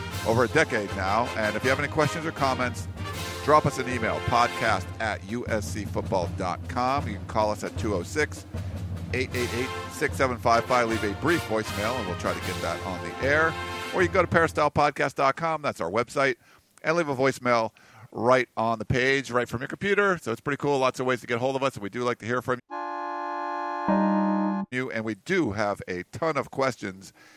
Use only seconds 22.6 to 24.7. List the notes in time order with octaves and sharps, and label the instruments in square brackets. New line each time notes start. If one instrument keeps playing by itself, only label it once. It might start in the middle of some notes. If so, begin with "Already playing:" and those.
[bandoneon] D4 F4 G#5
[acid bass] G3 [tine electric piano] D#4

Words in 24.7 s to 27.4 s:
you. And we do have a ton of questions